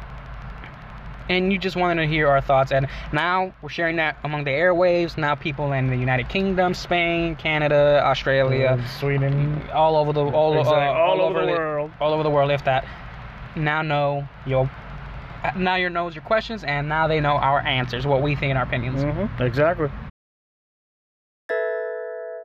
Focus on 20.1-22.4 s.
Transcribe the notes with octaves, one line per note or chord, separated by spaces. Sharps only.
A4 B4 E5 G#6 A6